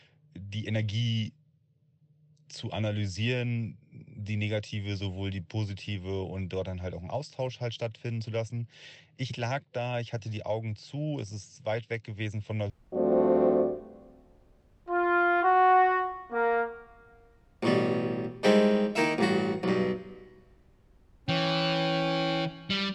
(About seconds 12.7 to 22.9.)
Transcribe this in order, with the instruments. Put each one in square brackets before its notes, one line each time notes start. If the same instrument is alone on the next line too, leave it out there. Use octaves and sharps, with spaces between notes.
[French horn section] G2 F3 A3 C4 F#4 D5
[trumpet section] F4
F#4
A#3
[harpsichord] A1 B2 G3
D#3 G3 G#3 C4 E4
D#3 A#3 D#4 E4 E5
A1 G2 F#4
B1 G2
[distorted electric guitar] E3 [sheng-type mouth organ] C#4 G5
[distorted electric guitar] G3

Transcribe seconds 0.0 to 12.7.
die Energie zu analysieren, die negative, sowohl die positive und dort dann halt auch einen Austausch halt stattfinden zu lassen. Ich lag da, ich hatte die Augen zu, es ist weit weg gewesen von der